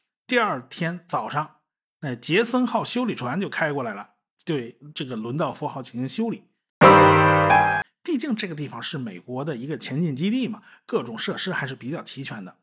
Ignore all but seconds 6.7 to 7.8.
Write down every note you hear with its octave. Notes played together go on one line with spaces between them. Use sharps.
G2 D#3 G4 C5 B5 E6
G5 G#5